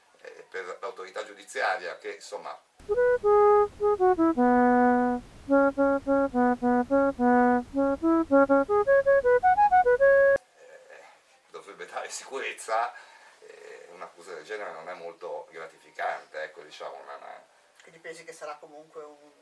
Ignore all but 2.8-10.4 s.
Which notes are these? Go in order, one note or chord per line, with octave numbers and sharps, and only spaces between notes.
G#4
B4
G#4
G#4
F#4
E4
B3
C#4
C#4
C#4
B3
B3
C#4
B3
C#4
E4
C#4
C#4
G#4
C#5
C#5
B4
F#5
G#5
F#5
B4
C#5